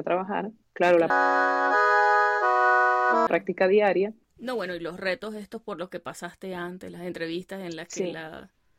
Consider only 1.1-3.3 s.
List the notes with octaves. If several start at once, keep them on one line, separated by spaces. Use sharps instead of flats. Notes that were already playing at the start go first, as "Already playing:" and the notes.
Already playing: C#4 F#4 B4 D#5 G#5
G#4 B4 D#5 G#5
F#4 B4 D#5
A#3 E4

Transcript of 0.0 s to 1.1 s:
trabajar. Claro, la